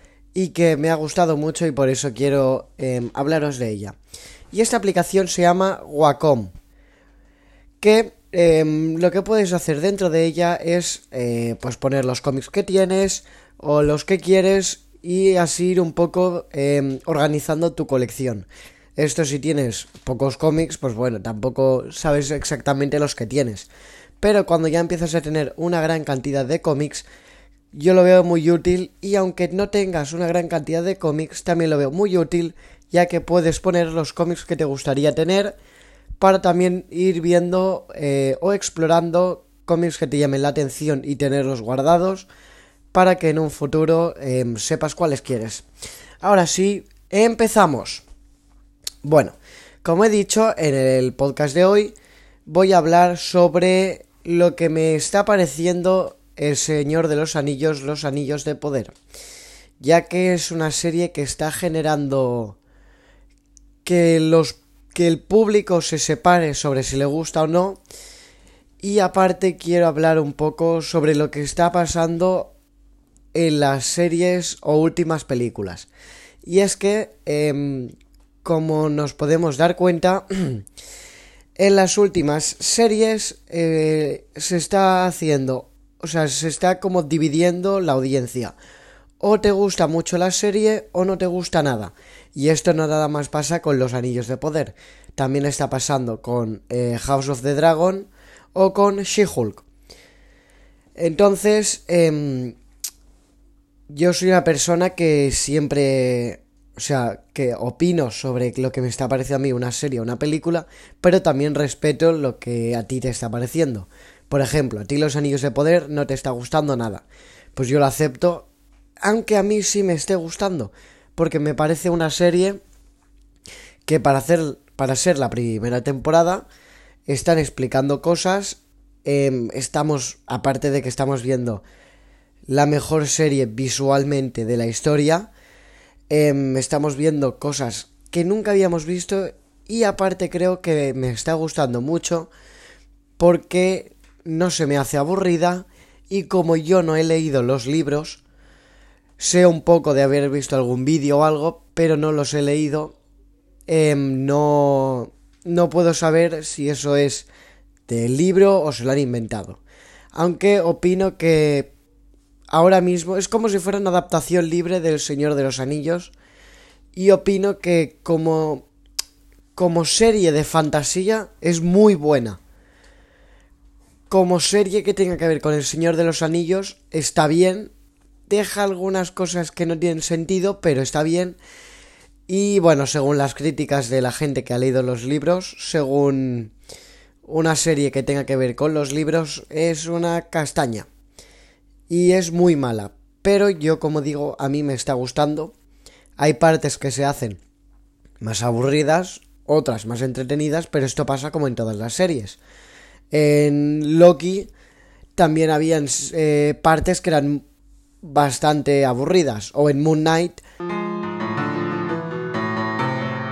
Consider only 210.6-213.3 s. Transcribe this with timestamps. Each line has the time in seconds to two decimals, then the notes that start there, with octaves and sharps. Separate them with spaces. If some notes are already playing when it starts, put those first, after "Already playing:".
Already playing: F3
210.69 G#3
211.03 G#2
211.20 A2
211.37 D3
211.55 F3
211.71 F3
211.89 E3
212.11 B2
212.34 A2
212.56 A2
212.79 C3
213.01 A2